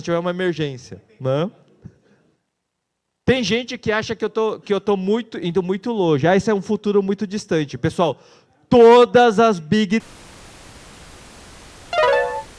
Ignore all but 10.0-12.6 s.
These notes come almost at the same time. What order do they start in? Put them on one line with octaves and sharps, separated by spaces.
F5 D#5 B4 C#5 A5